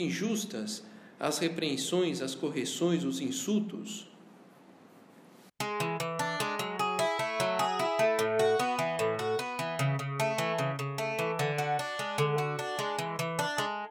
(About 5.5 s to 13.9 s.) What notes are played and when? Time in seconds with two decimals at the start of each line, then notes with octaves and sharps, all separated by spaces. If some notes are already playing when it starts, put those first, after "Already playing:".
5.60 G#3
5.80 E3
6.00 E3
6.19 D4
6.40 G#3
6.59 F#3
6.79 G#4
6.99 E4
7.19 A3
7.40 F#3
7.59 G#4
7.79 E4
7.99 A3
8.19 A2
8.39 F#4
8.59 B3
8.79 E3
8.99 A2
9.19 F#4
9.39 B3
9.59 E3
9.79 C#3
9.99 C#3
10.20 A3
10.38 E3
10.58 C#3
10.79 C#3
10.98 A3
11.19 E3
11.39 D3
11.58 F#4
11.79 D4
11.99 G#3
12.18 D3
12.38 F#4
12.59 D4
12.79 G#3
12.98 E3
13.19 E3
13.39 D4
13.58 G#3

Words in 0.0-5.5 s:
injustas, as repreensões, as correções, os insultos.